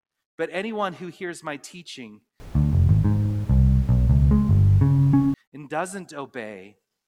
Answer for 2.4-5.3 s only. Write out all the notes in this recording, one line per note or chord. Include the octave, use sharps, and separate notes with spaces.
D2
F1
G#1
G#2
C2
B1
C#2
G#3
G1
C#3
C#4